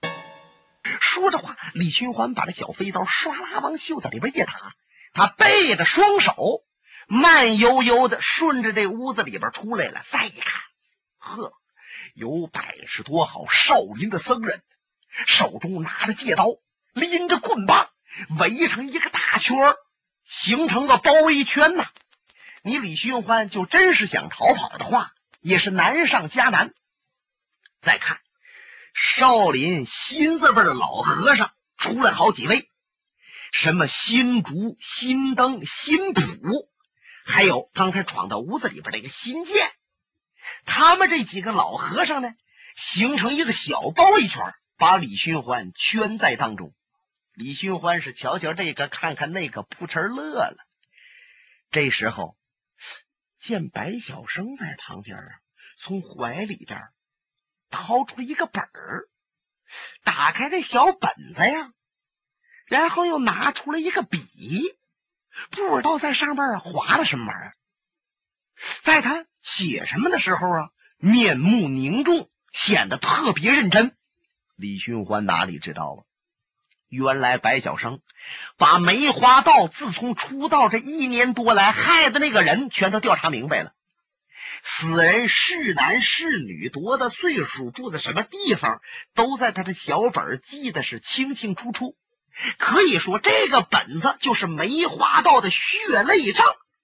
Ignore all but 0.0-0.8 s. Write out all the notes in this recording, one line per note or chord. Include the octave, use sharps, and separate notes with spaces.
C#5 A5 A#5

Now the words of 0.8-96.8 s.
说着话，李寻欢把这小飞刀唰啦往袖子里边一打，他背着双手，慢悠悠的顺着这屋子里边出来了。再一看，呵，有百十多号少林的僧人，手中拿着戒刀，拎着棍棒，围成一个大圈形成个包围圈呐。你李寻欢就真是想逃跑的话，也是难上加难。再看少林新字辈的老和尚出来好几位，什么新竹、新灯、新普，还有刚才闯到屋子里边这个新剑，他们这几个老和尚呢，形成一个小包围圈，把李寻欢圈在当中。李寻欢是瞧瞧这个，看看那个，扑哧乐了。这时候。见白晓生在旁边啊，从怀里边掏出一个本儿，打开这小本子呀，然后又拿出了一个笔，不知道在上面啊划了什么玩意儿。在他写什么的时候啊，面目凝重，显得特别认真。李寻欢哪里知道啊？原来白晓生把梅花道自从出道这一年多来害的那个人全都调查明白了。此人是男是女，多大岁数，住在什么地方，都在他的小本记得是清清楚楚。可以说，这个本子就是梅花道的血泪账。